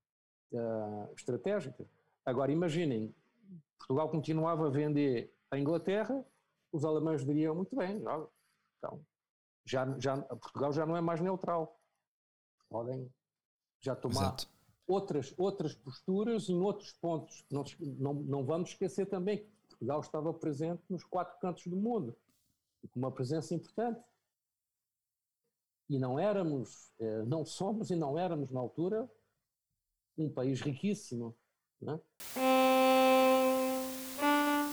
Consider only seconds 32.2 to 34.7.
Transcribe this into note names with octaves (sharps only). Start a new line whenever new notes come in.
C4
D4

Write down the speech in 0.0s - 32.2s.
uh, estratégica. Agora, imaginem, Portugal continuava a vender a Inglaterra, os alemães diriam muito bem, já, então, já, já, Portugal já não é mais neutral. Podem já tomar Exato. outras, outras posturas em outros pontos. Não, não, não vamos esquecer também que Portugal estava presente nos quatro cantos do mundo, com uma presença importante e não éramos, eh, não somos e não éramos na altura um país riquíssimo, né?